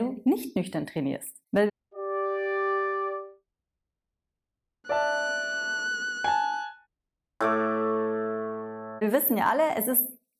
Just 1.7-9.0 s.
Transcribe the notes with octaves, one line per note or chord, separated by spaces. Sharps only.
G4 D5
D5 E5 A5 F#6
G#5 A5
A2 A3 D6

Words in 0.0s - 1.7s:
du nicht nüchtern trainierst. Weil